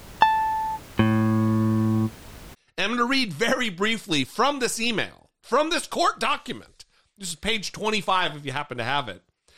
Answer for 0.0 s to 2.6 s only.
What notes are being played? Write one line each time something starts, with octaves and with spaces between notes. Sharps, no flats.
A5
A2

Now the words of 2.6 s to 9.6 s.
And I'm going to read very briefly from this email, from this court document. This is page 25 if you happen to have it.